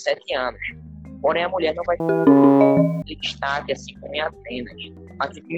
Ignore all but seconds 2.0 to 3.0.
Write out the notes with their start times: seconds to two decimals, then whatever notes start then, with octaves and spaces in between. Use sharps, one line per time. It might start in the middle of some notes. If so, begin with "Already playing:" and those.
Already playing: E3
2.09 G4
2.27 C#3 C#4
2.44 C#4
2.61 D#5
2.77 E3